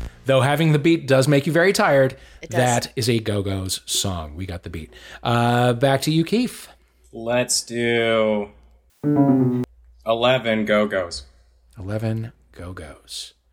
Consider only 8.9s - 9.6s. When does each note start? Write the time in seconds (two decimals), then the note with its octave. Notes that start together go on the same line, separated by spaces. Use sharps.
9.03 D3
9.16 C#3
9.28 C3
9.40 B2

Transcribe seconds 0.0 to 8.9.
Though having the beat does make you very tired, that is a Go Go's song. We got the beat. Uh, back to you, Keith. Let's do